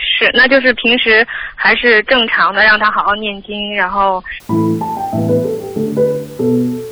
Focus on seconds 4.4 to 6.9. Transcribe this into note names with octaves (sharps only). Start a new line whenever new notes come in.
A2 E3 A3 B5
A5
G5
A2 E3 G3 B3 E5
B4
A4
G4
D3 A3 A4
B4
B2 B3 A4